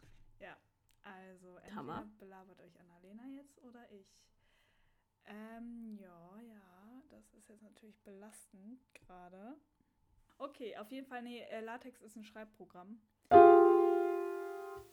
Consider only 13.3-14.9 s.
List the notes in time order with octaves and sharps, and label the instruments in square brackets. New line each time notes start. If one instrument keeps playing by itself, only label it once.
[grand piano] F4 G4 G#4 F5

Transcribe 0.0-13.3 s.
Ja, also entweder Hammer. belabert euch Annalena jetzt oder ich. Ähm, ja, ja, das ist jetzt natürlich belastend gerade. Okay, auf jeden Fall, nee, äh, Latex ist ein Schreibprogramm.